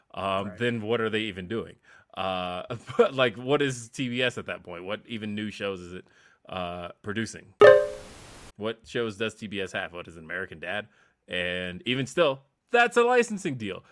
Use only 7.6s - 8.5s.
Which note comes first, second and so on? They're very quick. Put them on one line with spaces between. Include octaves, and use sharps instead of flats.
G#4 D5 C5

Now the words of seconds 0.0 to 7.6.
Um, right. Then what are they even doing? Uh, like, what is TBS at that point? What even new shows is it? Uh, producing.